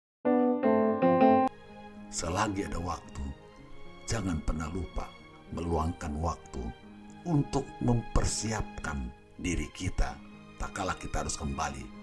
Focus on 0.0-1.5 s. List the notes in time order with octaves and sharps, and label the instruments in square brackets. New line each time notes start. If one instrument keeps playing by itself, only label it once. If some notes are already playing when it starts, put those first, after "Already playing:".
[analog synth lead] B3 [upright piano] D4
[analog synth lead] A3 [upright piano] C4
[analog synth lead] F3 [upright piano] C4
[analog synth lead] A3 [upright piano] C4